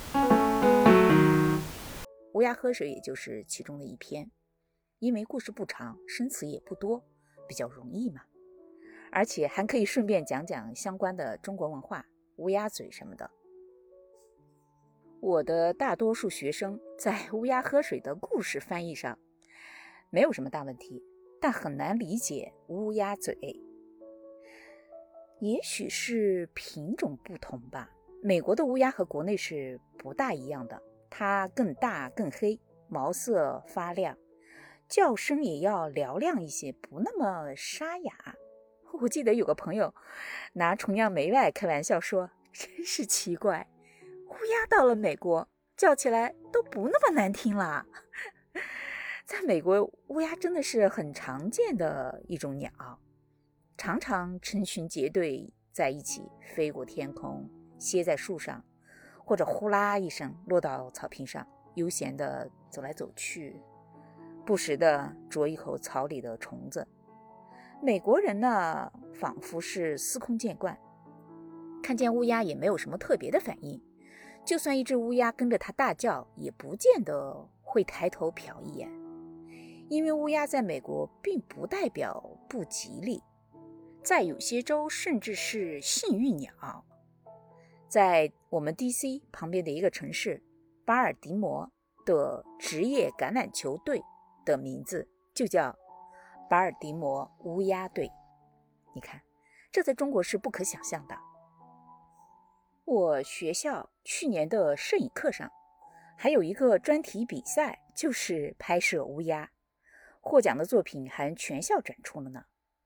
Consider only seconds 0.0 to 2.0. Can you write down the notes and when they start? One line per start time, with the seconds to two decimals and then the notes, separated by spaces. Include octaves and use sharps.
0.14 C#4
0.22 B3
0.30 A3 C#4
0.62 G#3 B3
0.86 F#3 A3
1.09 D#3 F#3